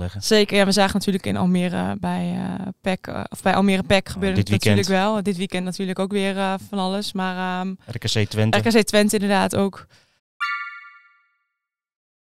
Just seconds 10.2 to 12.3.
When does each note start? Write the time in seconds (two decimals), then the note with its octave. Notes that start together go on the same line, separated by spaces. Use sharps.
10.40 D6 F6 A6 B6 C#7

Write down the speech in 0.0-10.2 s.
leggen. Zeker, ja, we zagen natuurlijk in Almere bij uh, PEC, uh, of bij Almere PEC gebeurde dit het natuurlijk wel. Dit weekend natuurlijk ook weer uh, van alles. Maar um, RKC Twente. RKC Twente inderdaad ook.